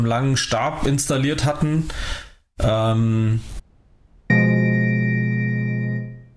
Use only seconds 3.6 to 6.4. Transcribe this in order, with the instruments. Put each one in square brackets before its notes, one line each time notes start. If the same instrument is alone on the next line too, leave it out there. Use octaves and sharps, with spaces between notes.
[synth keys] B2 F3 G#3 A#6 D7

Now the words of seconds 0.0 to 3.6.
langen Stab installiert hatten. Ähm,